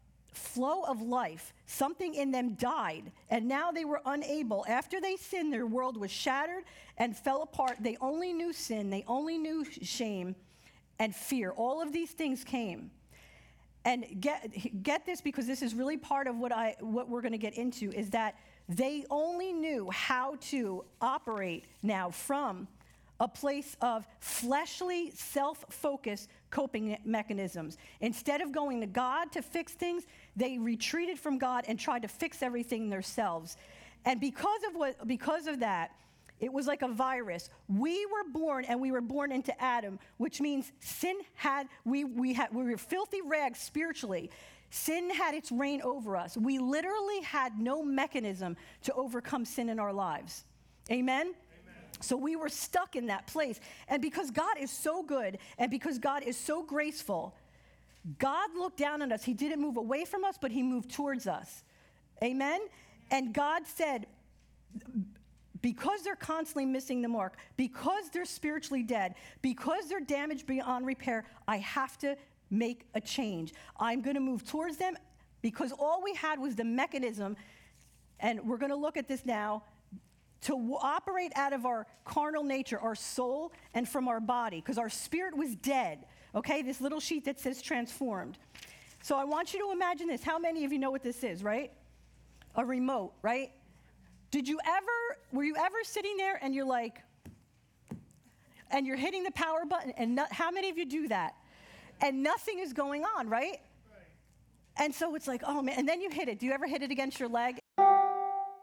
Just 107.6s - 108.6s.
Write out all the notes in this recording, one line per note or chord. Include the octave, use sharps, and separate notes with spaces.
G4 F#5